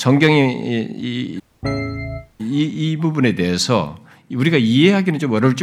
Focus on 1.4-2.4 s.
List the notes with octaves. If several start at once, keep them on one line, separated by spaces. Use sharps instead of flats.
A1 E2 C#3 E5 C7